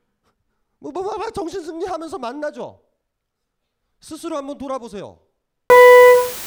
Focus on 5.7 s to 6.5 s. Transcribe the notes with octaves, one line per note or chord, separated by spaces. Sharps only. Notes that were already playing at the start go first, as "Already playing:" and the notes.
Already playing: B4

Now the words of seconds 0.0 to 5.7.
뭐, 뭐, 뭐, 정신 승리 하면서 만나죠. 스스로 한번 돌아보세요.